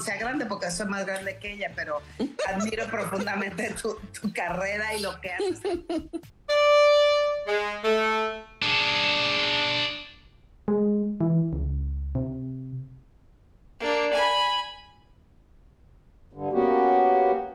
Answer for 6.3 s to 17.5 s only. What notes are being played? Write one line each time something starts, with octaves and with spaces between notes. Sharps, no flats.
D5
G#3
A3
D4 G#4
G#3
E3
C#2
C3
A#3 D4
G#5 B5
G2 D3
A#3 B3 C#4 F#4 G4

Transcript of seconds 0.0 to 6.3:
sea grande porque soy más grande que ella, pero admiro profundamente tu, carrera y lo que haces.